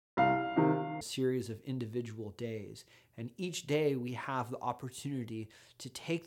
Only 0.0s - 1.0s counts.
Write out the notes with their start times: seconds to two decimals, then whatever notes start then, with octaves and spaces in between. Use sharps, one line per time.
0.17 C2 F5
0.56 C3 D#3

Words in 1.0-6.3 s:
series of individual days, and each day we have the opportunity to take